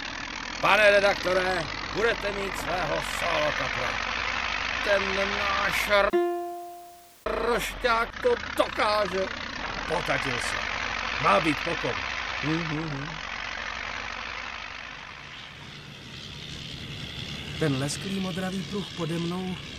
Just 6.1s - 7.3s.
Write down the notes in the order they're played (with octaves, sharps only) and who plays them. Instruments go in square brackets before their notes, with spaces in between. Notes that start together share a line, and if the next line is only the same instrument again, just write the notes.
[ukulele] F4